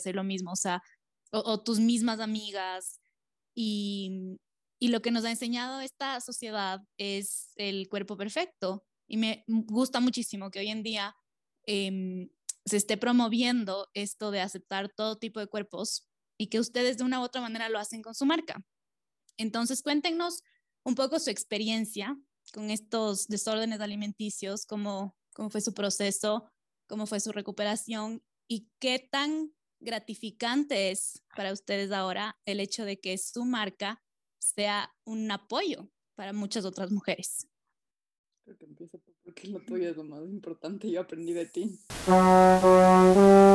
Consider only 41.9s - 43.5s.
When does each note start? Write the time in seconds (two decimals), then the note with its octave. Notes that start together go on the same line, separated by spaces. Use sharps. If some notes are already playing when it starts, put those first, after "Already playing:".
42.08 F#3
42.62 F#3
43.15 G3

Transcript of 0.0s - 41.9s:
hacer lo mismo, o sea, o, tus mismas amigas. Y, y lo que nos ha enseñado esta sociedad es el cuerpo perfecto. Y me gusta muchísimo que hoy en día em, se esté promoviendo esto de aceptar todo tipo de cuerpos y que ustedes de una u otra manera lo hacen con su marca. Entonces, cuéntenos un poco su experiencia con estos desórdenes alimenticios, cómo, cómo fue su proceso, cómo fue su recuperación y qué tan gratificante es para ustedes ahora el hecho de que su marca sea un apoyo para muchas otras mujeres. Creo que empieza porque el apoyo es lo más importante, yo aprendí de ti.